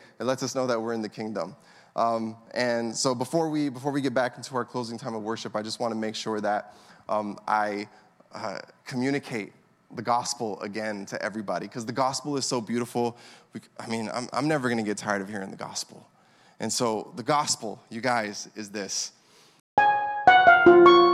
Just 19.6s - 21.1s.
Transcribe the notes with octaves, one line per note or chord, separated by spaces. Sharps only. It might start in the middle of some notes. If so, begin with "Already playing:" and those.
G#5
F#5
F5
F4
C#6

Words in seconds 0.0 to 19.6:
it lets us know that we're in the kingdom. Um, and so before we before we get back into our closing time of worship, I just want to make sure that um, I uh, communicate the gospel again to everybody because the gospel is so beautiful. We, I mean, I'm, I'm never going to get tired of hearing the gospel. And so the gospel, you guys, is this: